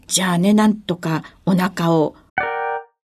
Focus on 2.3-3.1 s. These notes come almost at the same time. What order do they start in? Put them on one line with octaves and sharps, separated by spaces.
F#5 D5 A#4 G5